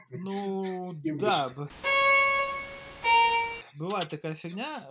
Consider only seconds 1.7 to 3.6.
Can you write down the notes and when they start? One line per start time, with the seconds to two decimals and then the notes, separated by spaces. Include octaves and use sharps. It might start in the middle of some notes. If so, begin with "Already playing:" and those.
1.84 C#5
3.03 A#4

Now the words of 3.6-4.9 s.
бывает такая фигня.